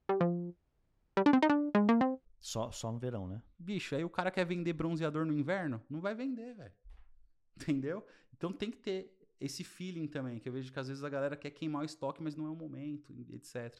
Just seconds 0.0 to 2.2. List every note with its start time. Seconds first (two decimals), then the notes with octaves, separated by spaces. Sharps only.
0.09 G3
0.21 F3
1.17 G3
1.26 D4
1.33 C4
1.42 D#4
1.50 D4
1.75 G#3
1.89 A#3
2.01 C4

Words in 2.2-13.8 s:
Só, só no verão, né? Bicho, aí o cara quer vender bronzeador no inverno? Não vai vender, velho. Entendeu? Então tem que ter esse feeling também, que eu vejo que às vezes a galera quer queimar o estoque, mas não é o momento, etc.